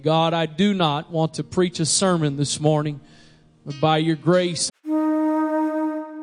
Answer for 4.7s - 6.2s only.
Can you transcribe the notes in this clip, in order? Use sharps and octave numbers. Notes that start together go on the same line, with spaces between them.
D#4